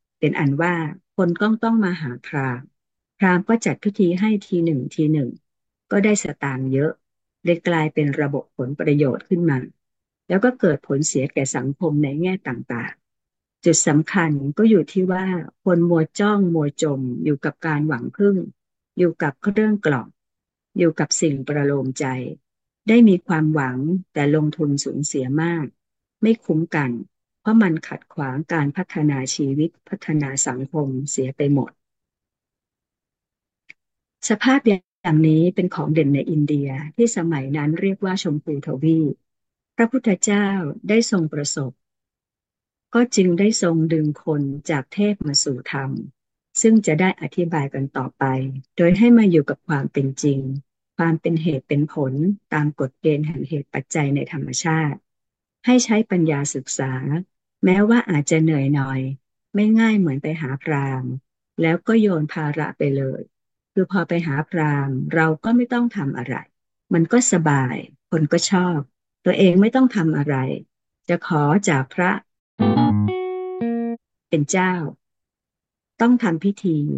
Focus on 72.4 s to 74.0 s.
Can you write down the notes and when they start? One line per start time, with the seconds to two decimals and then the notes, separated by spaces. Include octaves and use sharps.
72.60 G#2 A3 B3 F4 G4
72.76 B2 A#3 D4 G#5
72.89 G#2
73.08 F#4
73.61 A#3